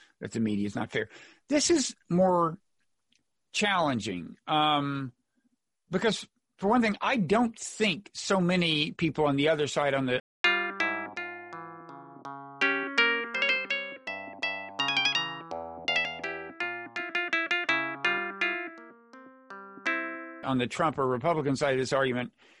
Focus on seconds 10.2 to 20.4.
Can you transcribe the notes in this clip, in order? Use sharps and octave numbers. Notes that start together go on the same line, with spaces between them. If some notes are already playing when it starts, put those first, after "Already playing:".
G3 F4
G#2 E4
G#2 F4
E3
C#3
C#3
C#4 G4
A#3 A#4
G3 C5
C#5
C5
C4 C#5
G2 E5
G2 E5
C#3 A#5
G#5
G5
G#5
E3 A#5
E2
E2 F5
E5
F5
E4 G4
A#2 F4
E4 F4
F4
E4
F4
C#3 E4
G3 F4
E4 F4
A#3
C4
G3
C4 E4